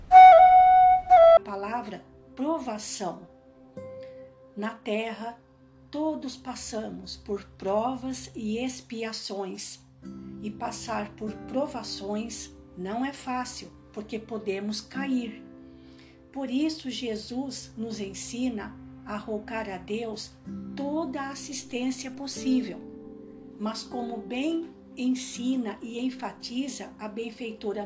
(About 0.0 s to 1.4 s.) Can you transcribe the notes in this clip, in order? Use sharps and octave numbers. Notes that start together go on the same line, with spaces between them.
F#5
E5
F#5
F#5
E5